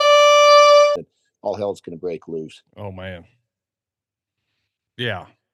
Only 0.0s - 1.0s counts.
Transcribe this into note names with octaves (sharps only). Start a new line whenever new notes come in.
D5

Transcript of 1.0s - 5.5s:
it, all hell's going to break loose. Oh man. Yeah.